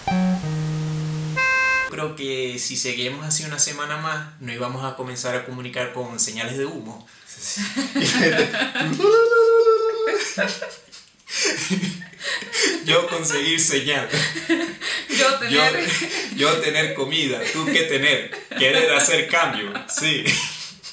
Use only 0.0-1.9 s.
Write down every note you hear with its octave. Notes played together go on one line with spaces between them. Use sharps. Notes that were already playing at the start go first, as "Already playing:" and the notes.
F#3 G5
D#3
C5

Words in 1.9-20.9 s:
creo que si seguimos así una semana más, no íbamos a comenzar a comunicar con señales de humo. yo conseguir señal, Yo tener... yo tener comida, tú que tener, querer hacer cambio, sí.